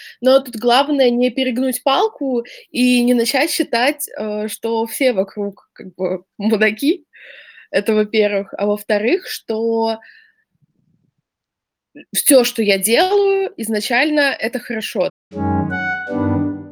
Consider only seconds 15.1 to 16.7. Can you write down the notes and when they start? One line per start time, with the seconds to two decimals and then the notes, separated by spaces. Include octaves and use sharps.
15.34 F#2 D#3 G#3 C#4
15.71 F#5
16.08 G2 D#3 G3 B3 D4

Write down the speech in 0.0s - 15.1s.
Но тут главное не перегнуть палку и не начать считать, э, что все вокруг как бы мудаки. Это во-первых. А во-вторых, что всё, что я делаю, изначально это хорошо.